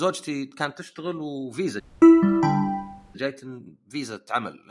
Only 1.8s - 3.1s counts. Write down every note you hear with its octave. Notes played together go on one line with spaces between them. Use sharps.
E4 B5 E6
G3
D3 G5 B5